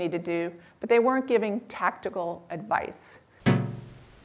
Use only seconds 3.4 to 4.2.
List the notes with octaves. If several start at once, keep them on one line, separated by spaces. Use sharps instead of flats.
A#2 C#3 F#3 A3 B3